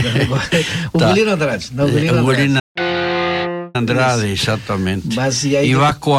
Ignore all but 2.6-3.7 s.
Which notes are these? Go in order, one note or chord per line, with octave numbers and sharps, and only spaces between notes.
F3 G#4 F#5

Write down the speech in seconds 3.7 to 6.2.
Andrade. Andrade, Isso. Mas Vasco